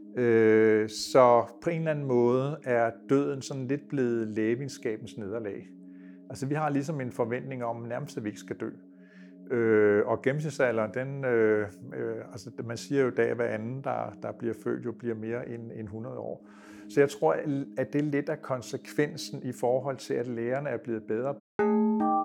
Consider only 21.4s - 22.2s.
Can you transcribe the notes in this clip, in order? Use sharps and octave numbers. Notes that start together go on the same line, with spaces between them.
A3 G#4
D#4 G5 D6